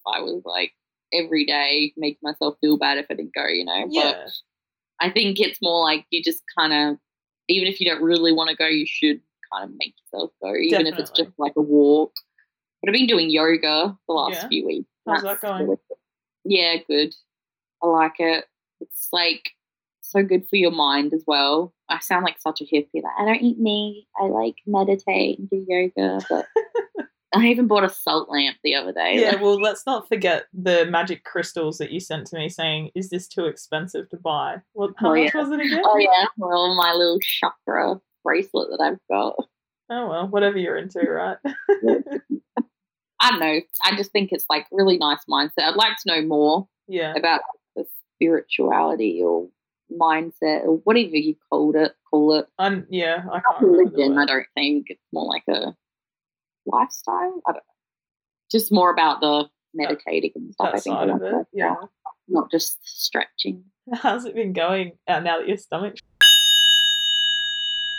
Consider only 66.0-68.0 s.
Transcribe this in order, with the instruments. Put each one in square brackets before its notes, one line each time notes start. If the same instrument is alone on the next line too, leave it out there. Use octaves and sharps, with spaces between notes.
[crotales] G#6 F#7